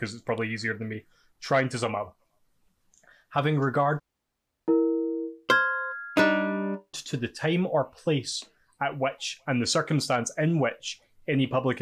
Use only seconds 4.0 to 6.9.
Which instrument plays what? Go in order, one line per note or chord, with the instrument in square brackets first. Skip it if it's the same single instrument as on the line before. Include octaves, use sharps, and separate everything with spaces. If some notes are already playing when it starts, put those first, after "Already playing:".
[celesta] E4 A#4
[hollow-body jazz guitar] C5 [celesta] F6 G#6
[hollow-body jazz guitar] G3 D4 D#4